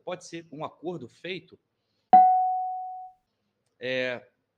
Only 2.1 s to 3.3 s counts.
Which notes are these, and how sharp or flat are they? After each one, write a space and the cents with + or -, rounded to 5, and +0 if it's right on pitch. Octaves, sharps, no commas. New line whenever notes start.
F#5 +5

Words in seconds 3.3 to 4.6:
é,